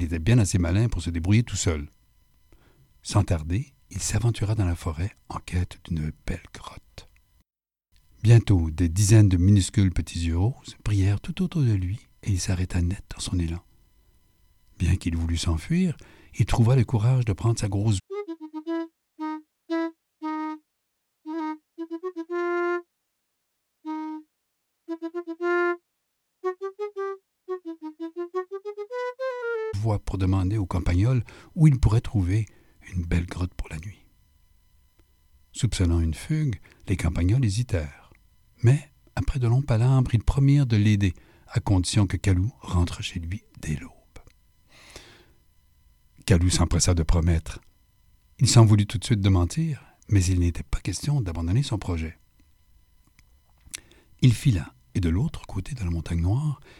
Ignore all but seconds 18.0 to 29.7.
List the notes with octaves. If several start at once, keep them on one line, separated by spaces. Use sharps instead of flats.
G4
G#4
E4
D#4
D#4
E4
D#4
E4
D#4
D#4
E4
D#4
E4
E4
F#4
E4
F4
D#4
E4
E4
F4
E4
F4
F#4
G4
G#4
G4
F#4
E4
D#4
E4
F4
F#4
G4
G#4
G#4
B4
C5
B4
A#4
A4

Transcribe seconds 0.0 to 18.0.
était bien assez malin pour se débrouiller tout seul. Sans tarder, il s'aventura dans la forêt en quête d'une belle grotte. Bientôt, des dizaines de minuscules petits yeux roses brillèrent tout autour de lui et il s'arrêta net dans son élan. Bien qu'il voulût s'enfuir, il trouva le courage de prendre sa grosse